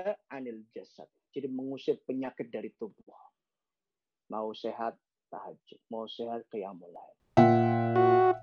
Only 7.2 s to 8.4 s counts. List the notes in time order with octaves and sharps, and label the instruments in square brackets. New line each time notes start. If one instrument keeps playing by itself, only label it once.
[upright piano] A#2 [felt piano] E5 F#5 G5
[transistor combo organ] F#4